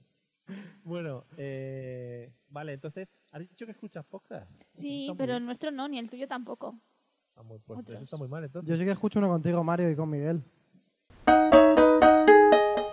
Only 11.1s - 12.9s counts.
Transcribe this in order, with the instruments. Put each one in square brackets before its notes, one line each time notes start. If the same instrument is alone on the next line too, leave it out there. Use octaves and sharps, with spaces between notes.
[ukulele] D#4 [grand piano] D#5 F#5
[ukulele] D#4 [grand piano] C#5 E5
[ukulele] D#4 [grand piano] B4 D#5
[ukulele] D#4 [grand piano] D#5 F#5
[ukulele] G#4
D#5
D#5